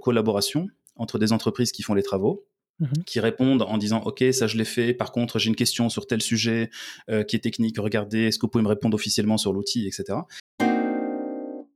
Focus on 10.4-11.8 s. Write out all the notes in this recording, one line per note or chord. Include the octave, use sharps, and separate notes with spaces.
A#3 C4 D4 D#4 F#4